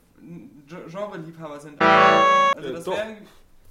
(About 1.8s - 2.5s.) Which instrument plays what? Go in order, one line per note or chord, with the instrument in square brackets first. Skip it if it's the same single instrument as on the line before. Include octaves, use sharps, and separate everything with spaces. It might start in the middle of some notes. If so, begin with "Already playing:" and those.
Already playing: [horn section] A2 E3 G3
[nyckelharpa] C#5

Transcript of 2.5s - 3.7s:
Also das wäre